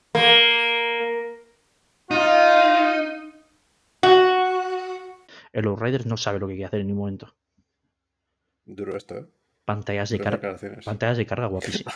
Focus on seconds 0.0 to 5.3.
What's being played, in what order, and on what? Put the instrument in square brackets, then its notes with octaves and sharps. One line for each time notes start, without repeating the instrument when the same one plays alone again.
[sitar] A#3
[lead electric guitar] D#4 [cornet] F4
[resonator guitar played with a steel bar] F#4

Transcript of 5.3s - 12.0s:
El Outriders no sabe lo que quiere hacer en ningún momento. Duro esto, ¿eh? Pantallas de, carga pantallas de carga guapísimas.